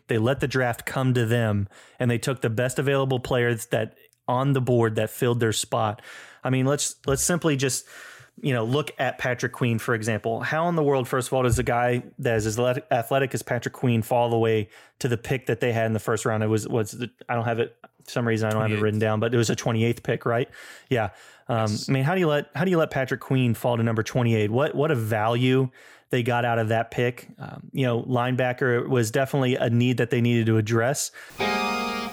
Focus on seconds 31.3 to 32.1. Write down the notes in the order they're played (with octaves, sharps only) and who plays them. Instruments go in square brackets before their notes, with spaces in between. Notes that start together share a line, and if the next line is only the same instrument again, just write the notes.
[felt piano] G3 G#3 [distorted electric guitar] A#3 [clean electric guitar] C5 F#5 G#5 [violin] D#6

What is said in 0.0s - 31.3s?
They let the draft come to them and they took the best available players that on the board that filled their spot. I mean, let's let's simply just you know, look at Patrick Queen, for example. How in the world, first of all, does a guy that is as athletic as Patrick Queen fall the way to the pick that they had in the first round? It was, was the, I don't have it, for some reason I don't 28th. have it written down, but it was a 28th pick, right? Yeah. Um, yes. I mean, how do you let, how do you let Patrick Queen fall to number 28? What, what a value they got out of that pick. Um, you know, linebacker was definitely a need that they needed to address.